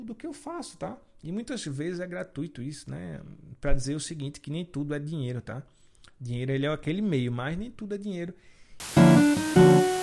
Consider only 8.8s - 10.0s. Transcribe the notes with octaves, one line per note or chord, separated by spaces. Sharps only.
D3 F3 A#3 C#4 E4
D4
D#4
D3 F3 A#3 C#4 F#4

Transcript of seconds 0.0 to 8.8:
do que eu faço, tá? E muitas vezes é gratuito isso, né? Para dizer o seguinte, que nem tudo é dinheiro, tá? Dinheiro ele é aquele meio, mas nem tudo é dinheiro.